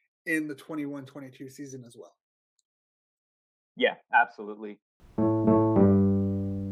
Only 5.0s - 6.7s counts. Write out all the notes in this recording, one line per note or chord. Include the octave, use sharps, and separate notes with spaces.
A2 A3
A2 A3
G2 G3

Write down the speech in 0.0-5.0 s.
in the 21-22 season as well. Yeah, absolutely.